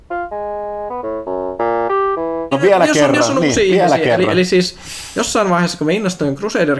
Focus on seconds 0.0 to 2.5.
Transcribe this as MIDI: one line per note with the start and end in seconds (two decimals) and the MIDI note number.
0.11 0.25 65
0.32 0.88 56
0.90 1.01 59
1.03 1.20 45
1.27 1.53 42
1.59 1.85 46
1.89 2.14 67
2.17 2.44 52